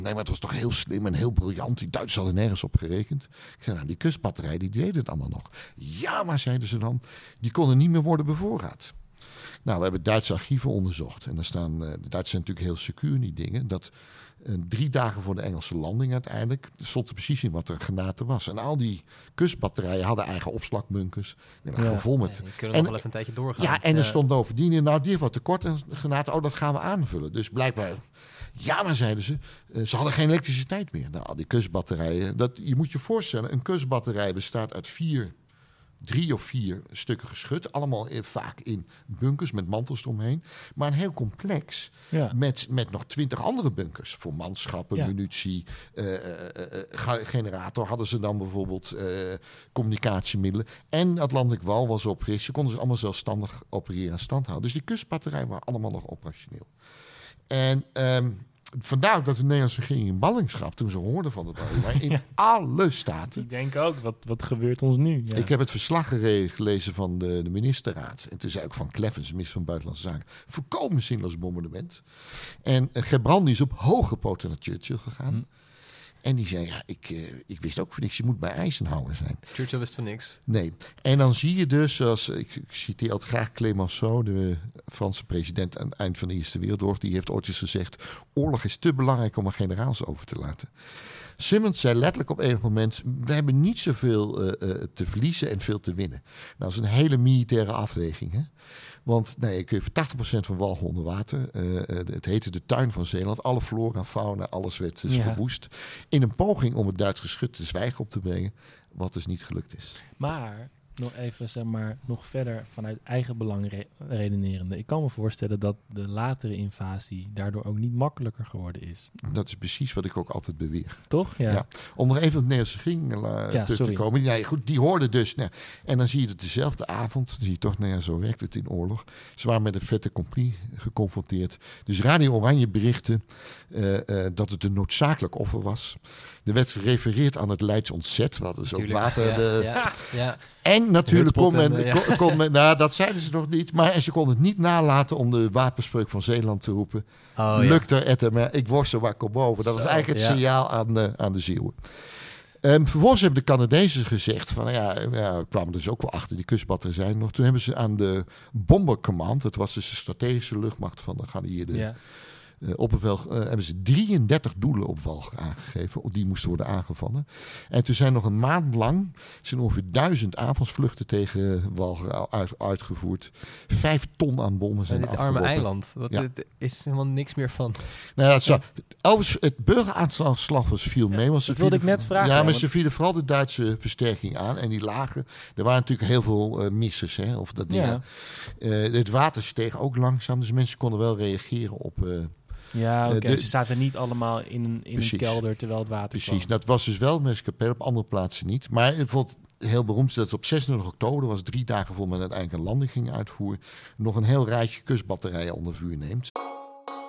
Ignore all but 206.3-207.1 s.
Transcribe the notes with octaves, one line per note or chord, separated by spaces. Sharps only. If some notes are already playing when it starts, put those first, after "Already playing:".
C#4
C#4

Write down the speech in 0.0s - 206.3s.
Nee, maar het was toch heel slim en heel briljant. Die Duitsers hadden nergens op gerekend. Ik zei, nou, die kustbatterij, die deden het allemaal nog. Ja, maar zeiden ze dan, die konden niet meer worden bevoorraad. Nou, we hebben Duitse archieven onderzocht. En daar staan, eh, de Duitsers zijn natuurlijk heel secuur in die dingen. Dat eh, drie dagen voor de Engelse landing uiteindelijk stond er precies in wat er genaten was. En al die kustbatterijen hadden eigen opslagbunkers. Ja. vol met kunnen En- nog wel even een tijdje doorgaan. ja, en er stond bovendien in, nou, die heeft wat tekort en genaten. Oh, dat gaan we aanvullen. Dus blijkbaar, ja, maar zeiden ze, eh, ze hadden geen elektriciteit meer. Nou, die kustbatterijen, dat, je moet je voorstellen, een kustbatterij bestaat uit vier, drie of vier stukken geschut. Allemaal in- vaak in bunkers met mantels eromheen. Maar een heel complex Ja. met, met nog twintig andere bunkers. Voor manschappen, Ja. munitie, eh, eh, eh, eh, generator hadden ze dan bijvoorbeeld eh, communicatiemiddelen. En Atlantic Wal was opgericht. Ze konden ze allemaal zelfstandig opereren en stand houden. Dus die kustbatterijen waren allemaal nog operationeel. En ehm, vandaar ook dat de Nederlandse regering in ballingschap, toen ze hoorden van de batterij, in alle staten Ik denk ook, wat, wat gebeurt ons nu? Ja. ik heb het verslag gelezen van de, de ministerraad. En toen zei ook van Kleffens, minister van Buitenlandse Zaken... volkomen zinloos bombardement. En uh, Gebrandi is op hoge poten naar Churchill gegaan. Hm. En die zei, ja, ik, eh, ik wist ook van niks, je moet bij Eisenhower zijn. Churchill wist van niks. Nee. En dan zie je dus, ik, ik citeer altijd graag Clemenceau, de Franse president aan het eind van de Eerste Wereldoorlog, die heeft ooit eens gezegd: oorlog is te belangrijk om er generaals over te laten. Simmons zei letterlijk op enig moment: we hebben niet zoveel eh, eh, te verliezen en veel te winnen. Nou, dat is een hele militaire afweging. Hè? Want nee, kun je 80% van Walgen onder water. Eh, eh, het heette de tuin van Zeeland. Alle flora, fauna, alles werd dus Ja. verwoest. In een poging om het Duits geschut te zwijgen op te brengen. Wat dus niet gelukt is. Maar nog even, zeg maar, nog verder vanuit eigen belang re- redenerende. Ik kan me voorstellen dat de latere invasie daardoor ook niet makkelijker geworden is. Dat is precies wat ik ook altijd beweer. Toch? Ja. Ja. Om nog even op het Nederlandse ging eh, Ja, te komen. Ja, goed, die hoorden dus. Nou, en dan zie je dat dezelfde avond, dan zie je toch, nou ja, zo werkt het in oorlog. Ze waren met een vette accompli geconfronteerd. Dus Radio Oranje berichtte eh, eh, dat het een noodzakelijk offer was. Er werd gerefereerd aan het Leids ontzet, wat dus ook water... Ja, de- ja, ja. En natuurlijk kon men, eh, kon, men, nou dat zeiden ze nog niet, maar en ze konden het niet nalaten om de wapenspreuk van Zeeland te roepen. Oh, ja. Lukt er et maar ik worstel waar kom boven. Dat was eigenlijk het signaal aan de, aan de Zeeuwen. Ehm, vervolgens hebben de Canadezen gezegd van ja, ja, kwamen dus ook wel achter die kustbatterij zijn nog. Toen hebben ze aan de Bomber Command, dat was dus de strategische luchtmacht van de geallieerde Eh, oppervel, eh, hebben ze 33 doelen op Walger aangegeven. Die moesten worden aangevallen. En toen zijn nog een maand lang zijn ongeveer duizend aanvalsvluchten tegen Walger uit- uitgevoerd. Vijf ton aan bommen zijn En dit arme eiland. Ja. Er is helemaal niks meer van. Nou ja, het, zou- overigens, het burgeraanslag was viel mee. Want ze dat wilde ik net vragen, Ja, maar want- ze vielen vooral de Duitse versterking aan. En die lagen. Er waren natuurlijk heel veel eh missers. Hè, of dat dingen. Ja. Eh, het water steeg ook langzaam. Dus mensen konden wel reageren op. eh, Ja, oké. Eh, de- Ze zaten niet allemaal in een, in een kelder terwijl het water precies. kwam. Dat was dus wel Meskapel, op andere plaatsen niet. Maar bijvoorbeeld. Heel beroemd is dat op 26 oktober, dat was drie dagen voor men uiteindelijk een landing ging uitvoeren, nog een heel rijtje kustbatterijen onder vuur neemt.